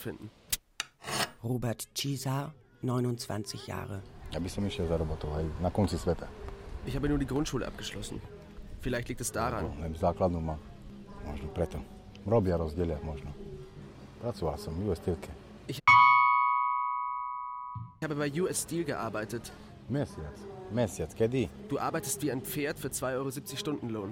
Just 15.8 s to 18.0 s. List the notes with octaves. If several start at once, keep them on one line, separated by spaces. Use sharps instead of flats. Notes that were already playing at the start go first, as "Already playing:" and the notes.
B5 C#6 D#6 C#7